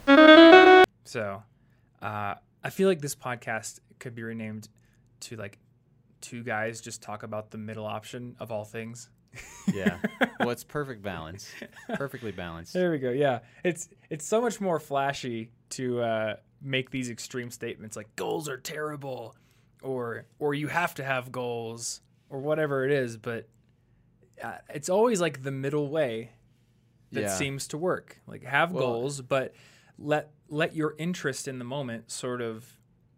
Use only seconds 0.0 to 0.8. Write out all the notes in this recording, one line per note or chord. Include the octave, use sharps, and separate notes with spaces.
C#4
D#4
D#4
E4
F#4
F#4